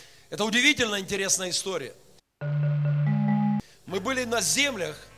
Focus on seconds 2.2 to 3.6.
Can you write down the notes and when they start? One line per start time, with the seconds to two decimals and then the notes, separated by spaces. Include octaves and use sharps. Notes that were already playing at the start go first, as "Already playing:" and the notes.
2.41 D3
2.63 D3
2.85 D3
3.07 G#3
3.28 G#3